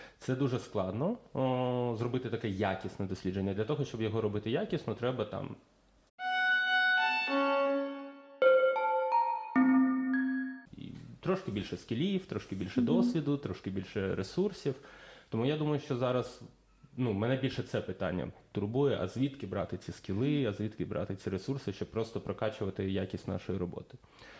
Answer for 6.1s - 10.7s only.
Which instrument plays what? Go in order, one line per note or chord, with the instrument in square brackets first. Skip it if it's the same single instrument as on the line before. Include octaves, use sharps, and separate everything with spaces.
[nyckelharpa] F#5
F#5
A5
C#4
[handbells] C5
A5
A#5
C4
G#6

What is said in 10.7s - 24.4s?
трошки більше скілів, трошки більше mm-hmm. досвіду, трошки більше ресурсів. Тому я думаю, що зараз ну, мене більше це питання турбує, а звідки брати ці скіли, а звідки брати ці ресурси, щоб просто прокачувати якість нашої роботи.